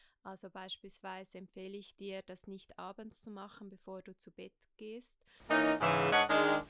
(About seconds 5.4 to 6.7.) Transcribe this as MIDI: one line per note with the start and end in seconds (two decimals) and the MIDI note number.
5.50 5.74 52
5.50 5.74 58
5.50 5.74 61
5.50 5.74 63
5.81 6.10 44
5.81 6.10 49
5.81 6.10 52
6.11 6.22 44
6.11 6.22 62
6.11 6.22 71
6.11 6.22 73
6.11 6.22 75
6.11 6.22 78
6.29 6.56 51
6.29 6.56 56
6.29 6.56 62